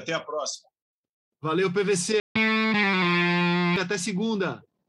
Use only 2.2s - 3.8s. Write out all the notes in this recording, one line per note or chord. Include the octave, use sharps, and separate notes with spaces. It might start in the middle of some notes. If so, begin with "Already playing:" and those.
A3
G#3
G3
F#3
F3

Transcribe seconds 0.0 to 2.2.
Até a próxima. Valeu, PVC.